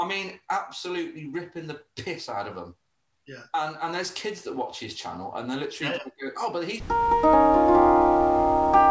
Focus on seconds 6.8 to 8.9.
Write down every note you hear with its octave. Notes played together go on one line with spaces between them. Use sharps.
A#4
A#4
D#4
C#4
F4
F4
G4
G4